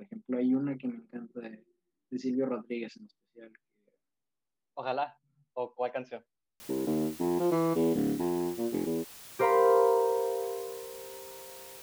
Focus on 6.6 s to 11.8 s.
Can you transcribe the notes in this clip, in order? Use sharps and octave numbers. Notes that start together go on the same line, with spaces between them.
C2
D#2
F2
F3
E3
E2
D1
F2
A#2
F1
E2
G4 A#4 C5 F5 A#5 B5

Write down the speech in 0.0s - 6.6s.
ejemplo, hay una que me encanta de, de Silvio Rodríguez en especial. Ojalá. ¿O cuál canción?